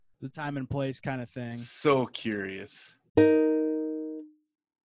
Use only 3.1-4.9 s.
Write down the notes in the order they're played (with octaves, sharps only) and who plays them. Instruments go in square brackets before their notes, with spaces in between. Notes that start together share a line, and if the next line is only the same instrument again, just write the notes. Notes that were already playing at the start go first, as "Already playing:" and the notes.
[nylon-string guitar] D#4 A#4